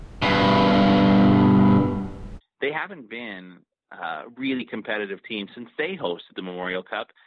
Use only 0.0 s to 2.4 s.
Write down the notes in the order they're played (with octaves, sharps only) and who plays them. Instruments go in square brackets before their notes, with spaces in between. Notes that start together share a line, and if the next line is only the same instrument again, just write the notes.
[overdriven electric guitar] G2 B2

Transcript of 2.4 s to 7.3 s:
They haven't been a really competitive team since they hosted the Memorial Cup.